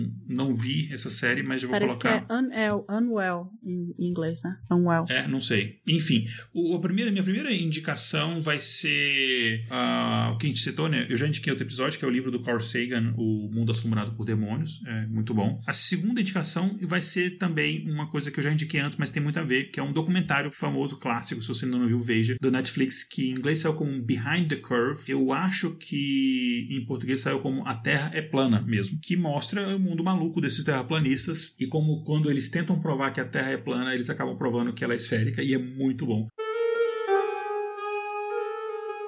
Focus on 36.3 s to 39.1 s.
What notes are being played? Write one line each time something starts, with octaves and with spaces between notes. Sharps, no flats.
A4
A#4
A#4
A4
G4
G#4
G#4
A#4
A4
G#4
G#4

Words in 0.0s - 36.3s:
não vi essa série, mas eu vou Parece colocar... que é unwell, unwell em inglês, né? Unwell. É, não sei. Enfim, o, a primeira, minha primeira indicação vai ser uh, o que a gente citou, né? Eu já indiquei outro episódio, que é o livro do Carl Sagan, O Mundo Assombrado por Demônios. É muito bom. A segunda indicação vai ser também uma coisa que eu já indiquei antes, mas tem muito a ver, que é um documentário famoso, clássico, se você não viu, veja, do Netflix, que em inglês saiu como Behind the Curve. Eu acho que em português saiu como A Terra é Plana mesmo, que mostra o mundo maluco desses terraplanistas e como quando eles tentam provar que a Terra é plana, eles acabam provando que ela é esférica e é muito bom.